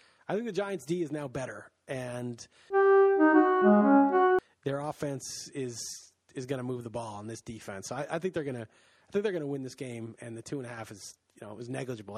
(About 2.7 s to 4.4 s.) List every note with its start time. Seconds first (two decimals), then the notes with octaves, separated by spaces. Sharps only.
2.72 G4
3.19 D#4
3.35 F#4
3.64 G#3
3.83 C#4
4.12 F#4